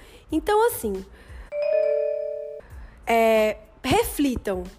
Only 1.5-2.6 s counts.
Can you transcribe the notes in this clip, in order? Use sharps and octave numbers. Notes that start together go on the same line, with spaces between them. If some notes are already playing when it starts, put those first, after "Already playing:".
D5
D#5
A4
D5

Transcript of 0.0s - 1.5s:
Então, assim,